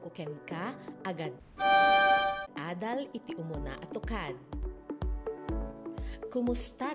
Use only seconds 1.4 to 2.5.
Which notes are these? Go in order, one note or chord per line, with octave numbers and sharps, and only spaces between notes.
D5 G5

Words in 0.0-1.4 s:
ko ken ka agad